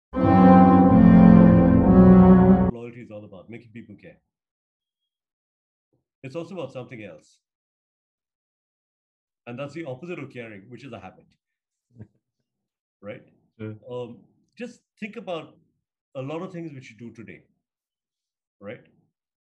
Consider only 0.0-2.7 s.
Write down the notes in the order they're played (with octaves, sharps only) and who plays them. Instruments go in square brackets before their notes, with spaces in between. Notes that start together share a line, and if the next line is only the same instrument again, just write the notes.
[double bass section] F#2 E3 C4
F1 E2 A2 F3 C4
B1 F2 F#3 G3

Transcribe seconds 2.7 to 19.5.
loyalty is all about, making people care. It's also about something else. And that's the opposite of caring, which is a habit. right? Sure. Um, just think about a lot of things which you do today, right?